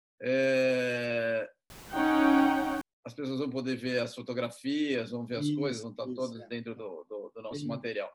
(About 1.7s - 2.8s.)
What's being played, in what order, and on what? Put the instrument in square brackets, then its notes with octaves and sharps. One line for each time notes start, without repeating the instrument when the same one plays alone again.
[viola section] C#4 D#4 C#5 F#5 G5